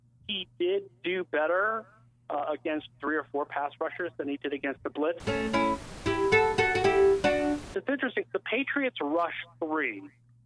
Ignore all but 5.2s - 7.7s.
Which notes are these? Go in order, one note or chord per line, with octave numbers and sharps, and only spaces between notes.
A3 C#4
C#4 E4
E4 G4
F#4 A4
F#4 A4
F#4
E4 G4
D4 F#4